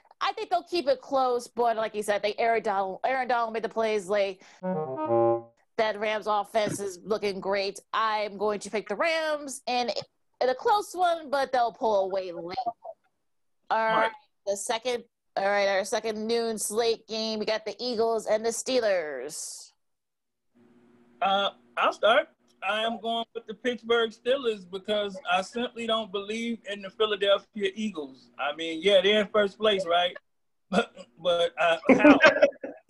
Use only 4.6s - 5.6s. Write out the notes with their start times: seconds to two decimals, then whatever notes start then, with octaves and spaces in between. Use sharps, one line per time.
4.63 F#3
4.74 D#3
4.85 C3
4.96 D#4
5.07 A#2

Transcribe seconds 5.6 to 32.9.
that Rams offense is looking great. I'm going to pick the Rams and in a close one, but they'll pull away late. All right, the second. All right, our second noon slate game. We got the Eagles and the Steelers. Uh, I'll start. I am going with the Pittsburgh Steelers because I simply don't believe in the Philadelphia Eagles. I mean, yeah, they're in first place, right? But but uh, how?